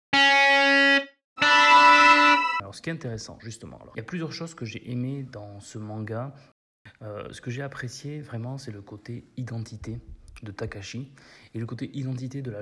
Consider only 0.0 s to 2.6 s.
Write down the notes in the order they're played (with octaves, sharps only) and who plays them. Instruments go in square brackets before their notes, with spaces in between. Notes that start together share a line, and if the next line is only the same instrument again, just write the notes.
[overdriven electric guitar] C#4
[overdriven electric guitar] D4 [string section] B5 E6